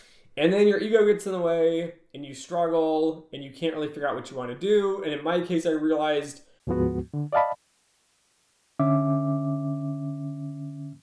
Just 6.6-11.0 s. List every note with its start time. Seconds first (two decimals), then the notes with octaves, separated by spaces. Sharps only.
6.67 D2 G#2 F3 G#3 B3 F#4
7.14 D3
7.33 D5 D#5 F5 A5 B5
8.80 D3 C#4 E5 D6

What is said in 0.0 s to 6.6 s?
And then your ego gets in the way and you struggle and you can't really figure out what you want to do. And in my case, I realized